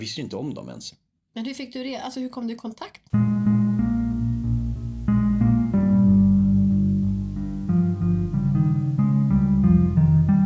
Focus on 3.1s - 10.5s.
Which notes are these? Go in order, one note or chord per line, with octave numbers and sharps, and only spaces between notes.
A#2 G#3
A#2 G#3
A#1 A#3
A#1
A#1
A#1
A#1 G#3
A#2 A#3
G2 G3
G1
G1
G1
G1
G2
G2 F3
G1 F3
C#3 G3
D#3
C#3
C#3 G#3
C#2 G3
F1 F3
F1 D#3
G3